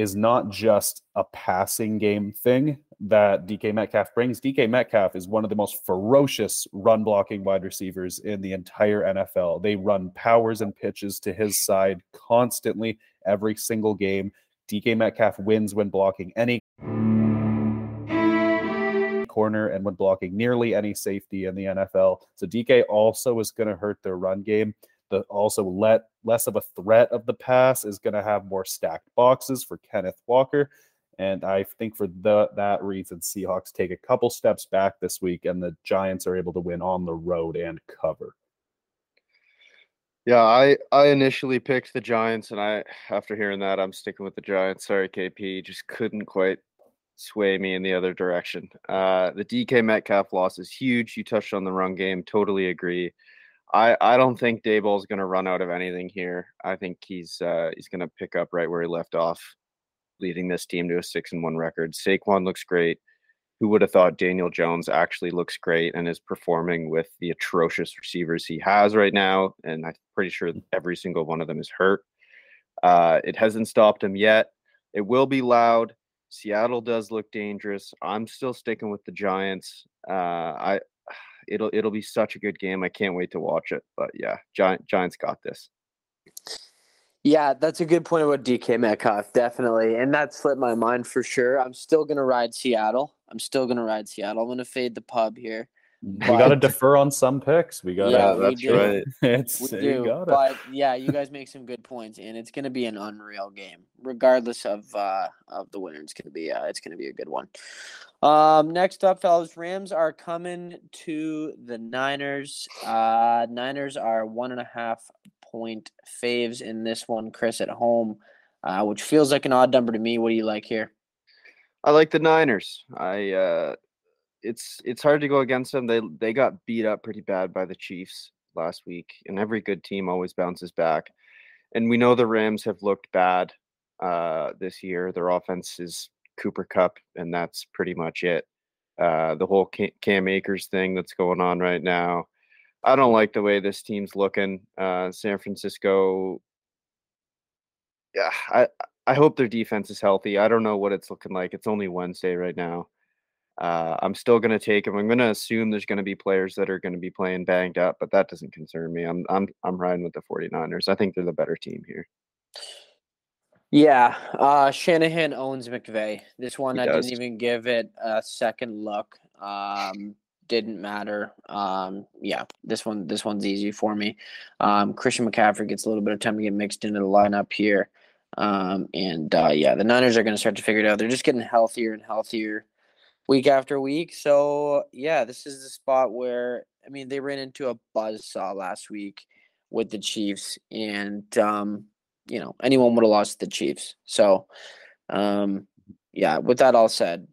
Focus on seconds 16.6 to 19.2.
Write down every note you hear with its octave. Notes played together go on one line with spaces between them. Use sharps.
D2 A2
A3 E4
A3 G4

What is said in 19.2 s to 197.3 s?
corner and when blocking nearly any safety in the NFL. So DK also is going to hurt their run game. The also let less of a threat of the pass is going to have more stacked boxes for Kenneth Walker. And I think for the, that reason, Seahawks take a couple steps back this week, and the Giants are able to win on the road and cover. Yeah, I I initially picked the Giants, and I after hearing that, I'm sticking with the Giants. Sorry, KP, just couldn't quite sway me in the other direction. Uh, the DK Metcalf loss is huge. You touched on the run game. Totally agree. I I don't think Daboll is going to run out of anything here. I think he's uh, he's going to pick up right where he left off leading this team to a six and one record. Saquon looks great. Who would have thought Daniel Jones actually looks great and is performing with the atrocious receivers he has right now? And I'm pretty sure every single one of them is hurt. Uh, it hasn't stopped him yet. It will be loud. Seattle does look dangerous. I'm still sticking with the Giants. Uh, I it'll it'll be such a good game. I can't wait to watch it. But yeah, Giant, Giants got this. Yeah, that's a good point about DK Metcalf, definitely. And that slipped my mind for sure. I'm still to ride Seattle. I'm still to ride Seattle. I'm to fade the pub here. We got to defer on some picks. We got to. Yeah, that's right. it's, We you do, but yeah, you guys make some good points, and it's going to be an unreal game, regardless of uh, of the winner. It's going to be uh, it's going to be a good one. Um, next up, fellas, Rams are coming to the Niners. Uh, Niners are one and a half point faves in this one. Chris at home, uh, which feels like an odd number to me. What do you like here? I like the Niners. I uh it's it's hard to go against them. They they got beat up pretty bad by the Chiefs last week, and every good team always bounces back. And we know the Rams have looked bad uh this year. Their offense is Cooper Kupp, and that's pretty much it. Uh the whole Ca- Cam Akers thing that's going on right now. I don't like the way this team's looking. Uh San Francisco yeah, I I hope their defense is healthy. I don't know what it's looking like. It's only Wednesday right now. Uh, I'm still going to take them. I'm going to assume there's going to be players that are going to be playing banged up, but that doesn't concern me. I'm I'm I'm riding with the 49ers. I think they're the better team here. Yeah, uh, Shanahan owns McVay. This one He I does. didn't even give it a second look. Um, didn't matter. Um, yeah, this one this one's easy for me. Um, Christian McCaffrey gets a little bit of time to get mixed into the lineup here. Um, and uh, yeah, the Niners are going to start to figure it out. They're just getting healthier and healthier week after week. So yeah, this is the spot where I mean they ran into a buzzsaw last week with the Chiefs, and um, you know anyone would have lost the Chiefs. So um, yeah, with that all said,